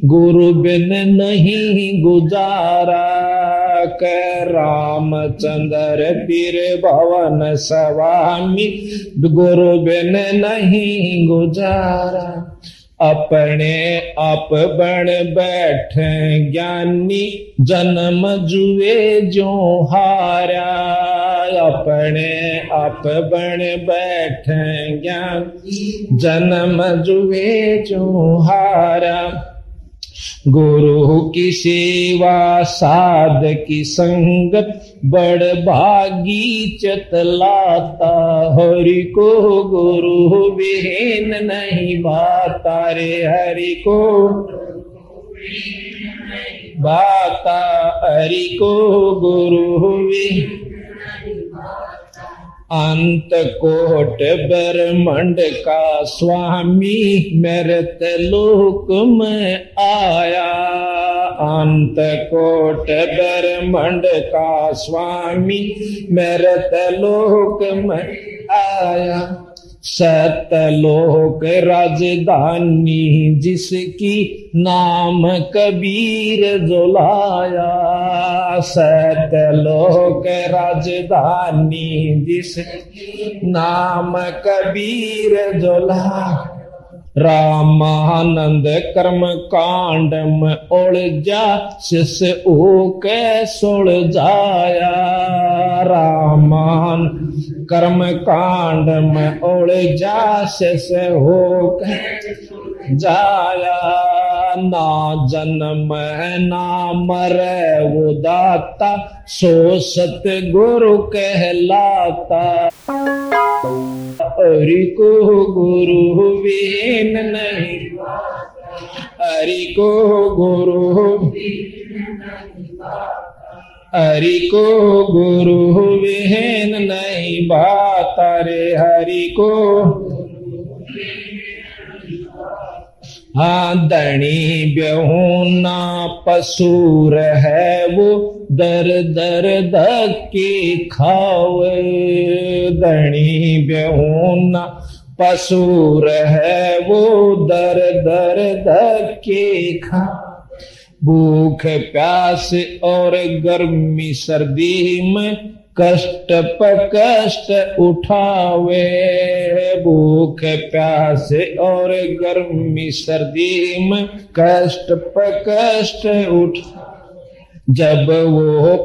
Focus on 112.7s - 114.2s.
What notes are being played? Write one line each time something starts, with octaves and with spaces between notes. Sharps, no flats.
C#4
C#5
G#4 F5 B5
C3